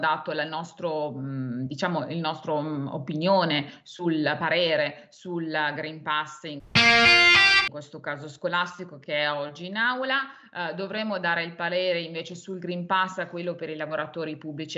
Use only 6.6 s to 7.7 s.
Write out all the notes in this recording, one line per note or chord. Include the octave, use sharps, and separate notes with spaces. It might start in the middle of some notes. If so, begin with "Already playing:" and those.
A#3
F4
G4